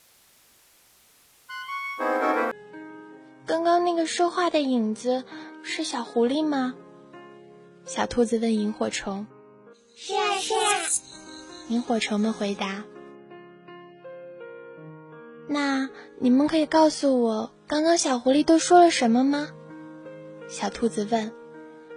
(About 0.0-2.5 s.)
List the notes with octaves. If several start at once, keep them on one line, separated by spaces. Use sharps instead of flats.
C6 F#6
C#6
B3 C4 D#4 E4 G#4 C5
C4 C#4 D#4 F#4 A4 A#4
A#3 F4 B4 C5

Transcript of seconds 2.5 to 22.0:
刚刚那个说话的影子是小狐狸吗？小兔子问萤火虫。是啊，是啊。萤火虫们回答。那你们可以告诉我，刚刚小狐狸都说了什么吗？小兔子问。